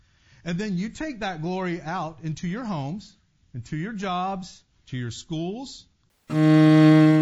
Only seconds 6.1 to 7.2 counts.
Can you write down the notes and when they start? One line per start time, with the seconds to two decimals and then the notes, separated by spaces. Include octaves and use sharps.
6.32 D#3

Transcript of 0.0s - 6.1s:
And then you take that glory out into your homes, into your jobs, to your schools,